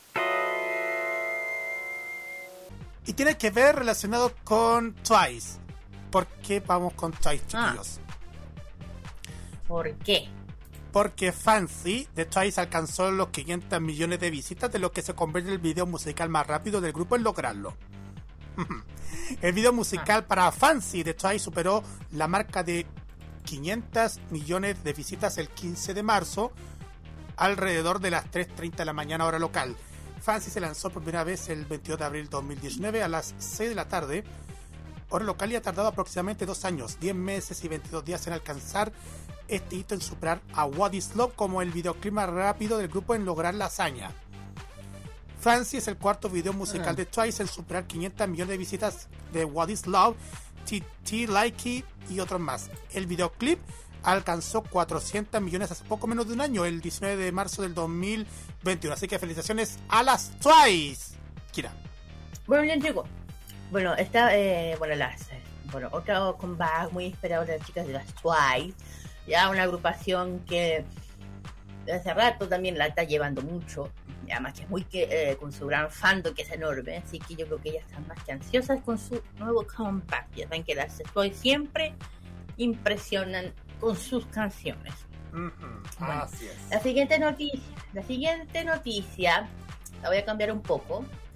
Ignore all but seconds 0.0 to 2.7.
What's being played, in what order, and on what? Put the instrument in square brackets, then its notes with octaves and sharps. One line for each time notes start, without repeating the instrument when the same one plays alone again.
[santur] F#3 F4 D#6 [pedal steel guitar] A4 B4 D#5 [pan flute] E5 [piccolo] C7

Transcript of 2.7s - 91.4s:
Y tiene que ver relacionado con Twice. ¿Por qué vamos con ah. chiquillos? ¿Por qué? porque Fancy de Twice alcanzó los 500 millones de visitas, de lo que se convierte en el video musical más rápido del grupo en lograrlo. el video musical ah. para Fancy de Twice superó la marca de 500 millones de visitas el 15 de marzo, alrededor de las 3.30 de la mañana hora local. Fancy se lanzó por primera vez el 22 de abril de 2019 a las 6 de la tarde, hora local, y ha tardado aproximadamente dos años, 10 meses y 22 días en alcanzar este hito en superar a What Is Love como el videoclip más rápido del grupo en lograr la hazaña. Fancy es el cuarto video musical de Twice en superar 500 millones de visitas de What Is Love, TT Likey y otros más. El videoclip alcanzó 400 millones hace poco menos de un año, el 19 de marzo del 2021. Así que felicitaciones a las Twice. Kira. Bueno, bien chico. Bueno, está, eh, bueno, las, bueno, otro comeback muy esperado de las chicas de las Twice ya una agrupación que hace rato también la está llevando mucho, además que es muy que, eh, con su gran fandom que es enorme, así que yo creo que ellas están más que ansiosas con su nuevo comeback, ya saben que las estoy siempre impresionan con sus canciones. La siguiente noticia, la siguiente noticia, la voy a cambiar un poco.